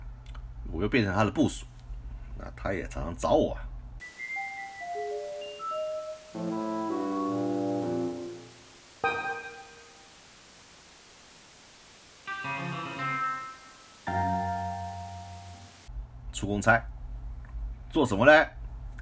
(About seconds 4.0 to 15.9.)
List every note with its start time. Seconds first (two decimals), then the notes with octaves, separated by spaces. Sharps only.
4.01 B6
4.19 C7
4.36 G5
4.57 B6
4.81 F5
4.95 G#4
5.11 D5
5.41 F7
5.59 E6
5.71 D#5
6.34 A2 F3
6.51 A2 E4
6.90 G2 F#4
7.26 A#2
7.82 F2
9.04 A#4 G5 D#6
12.28 G4
12.44 C#3
12.58 F3
12.72 E3
12.85 C#3
12.99 C4
14.07 F#2 F5 G5 A#5 A6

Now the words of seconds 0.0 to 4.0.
我又变成他的部属，那他也常常找我